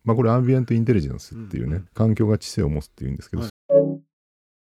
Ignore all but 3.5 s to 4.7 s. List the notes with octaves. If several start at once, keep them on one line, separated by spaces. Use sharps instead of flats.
D#3 F#3 C#4 A4 C#5